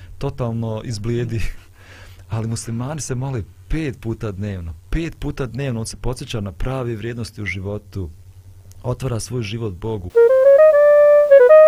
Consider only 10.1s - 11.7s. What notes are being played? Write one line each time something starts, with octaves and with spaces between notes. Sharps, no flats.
A#4
C5
C#5
D#5
D5
C#5
B4
D#5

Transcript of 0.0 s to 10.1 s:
totalno izblijedi. Ali muslimani se mole pet puta dnevno. Pet puta dnevno on se podsjeća na prave vrijednosti u životu. Otvara svoj život Bogu.